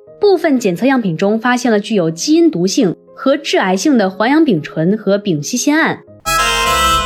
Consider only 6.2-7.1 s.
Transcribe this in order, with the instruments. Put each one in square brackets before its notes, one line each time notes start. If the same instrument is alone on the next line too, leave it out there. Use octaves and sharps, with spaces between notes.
[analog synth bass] F#1 [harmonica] E5 G#5
[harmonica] A#3 C5
[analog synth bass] C2 [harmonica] B4 C5 E5
[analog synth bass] F#1